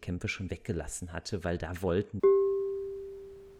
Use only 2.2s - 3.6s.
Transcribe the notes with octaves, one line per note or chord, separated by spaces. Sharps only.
G4